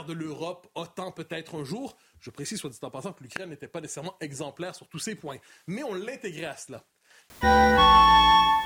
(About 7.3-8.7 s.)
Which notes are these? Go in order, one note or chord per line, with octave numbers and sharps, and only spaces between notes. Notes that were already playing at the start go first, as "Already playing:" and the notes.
D2 B4 G5 A#6
A#1 A5 C#6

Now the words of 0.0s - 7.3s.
de l'Europe, autant peut-être un jour. Je précise, soit dit en passant, que l'Ukraine n'était pas nécessairement exemplaire sur tous ces points. Mais on l'intégrait à cela.